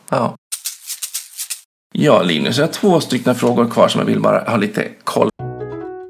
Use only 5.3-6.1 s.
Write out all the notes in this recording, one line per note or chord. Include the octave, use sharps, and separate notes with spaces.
B1 B2 F#4
G#4
E4
F#4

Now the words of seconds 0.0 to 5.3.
Ja. Ja, Linus, jag har två stycken frågor kvar som jag vill bara ha lite koll